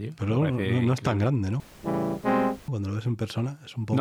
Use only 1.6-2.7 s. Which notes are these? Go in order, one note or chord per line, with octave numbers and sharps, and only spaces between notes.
A2 C#3 E3 G3
B2 G3 G#3 C4